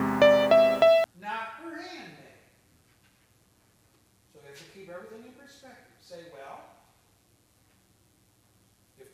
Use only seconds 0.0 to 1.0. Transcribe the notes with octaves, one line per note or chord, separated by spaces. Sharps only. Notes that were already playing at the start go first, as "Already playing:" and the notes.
Already playing: E2 C3 G#3
D5
E5
E5